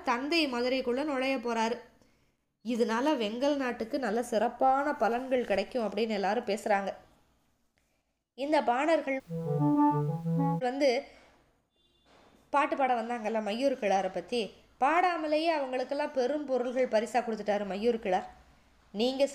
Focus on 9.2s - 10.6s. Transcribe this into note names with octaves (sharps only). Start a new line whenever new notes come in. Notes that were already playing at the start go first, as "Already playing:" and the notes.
E3
D3
D4
D4
D3
E3
E3
C#4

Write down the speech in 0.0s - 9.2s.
தந்தை மதுரைக்குள்ளே நுழைய போகிறாரு இதனால வெங்கல் நாட்டுக்கு நல்ல சிறப்பான பலன்கள் கிடைக்கும் அப்படின்னு எல்லாரும் பேசுகிறாங்க இந்த பாணர்கள்